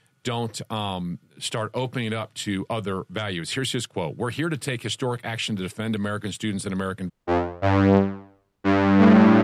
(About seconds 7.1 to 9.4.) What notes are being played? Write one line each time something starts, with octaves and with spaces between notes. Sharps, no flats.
F2
G2
G2
A2